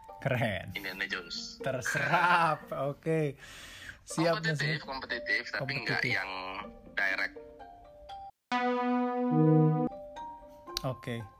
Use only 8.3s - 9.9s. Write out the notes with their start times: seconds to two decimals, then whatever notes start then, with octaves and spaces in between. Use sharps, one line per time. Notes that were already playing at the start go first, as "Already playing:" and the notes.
8.52 B3
9.32 D#3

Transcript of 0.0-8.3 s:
Keren. Indiana Jones Terserap. Oke. Siap Mas. ya. kompetitif kompetitif tapi nggak yang direct